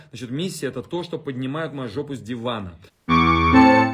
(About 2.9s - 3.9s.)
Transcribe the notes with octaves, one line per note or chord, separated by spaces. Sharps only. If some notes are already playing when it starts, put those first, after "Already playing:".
E2 C#6 D6
A2 C4 A5 C#7